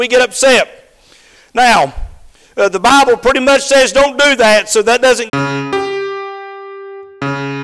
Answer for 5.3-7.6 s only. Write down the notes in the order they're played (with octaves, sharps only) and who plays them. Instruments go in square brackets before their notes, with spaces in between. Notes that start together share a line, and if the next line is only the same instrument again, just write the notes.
[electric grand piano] C#3
G4
C#3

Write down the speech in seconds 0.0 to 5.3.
we get upset. Now, uh, the Bible pretty much says don't do that, so that doesn't